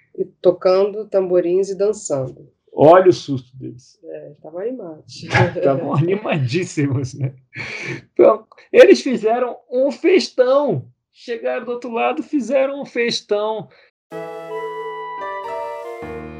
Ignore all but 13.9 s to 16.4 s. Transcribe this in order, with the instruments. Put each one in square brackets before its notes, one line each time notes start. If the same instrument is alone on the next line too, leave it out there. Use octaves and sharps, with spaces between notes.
[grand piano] E3 [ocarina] A4 [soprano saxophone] E5
[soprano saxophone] B5
[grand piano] G4 D5
[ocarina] A#4 [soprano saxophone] D5 [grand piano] E5 A#5
[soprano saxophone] F4
[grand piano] D#2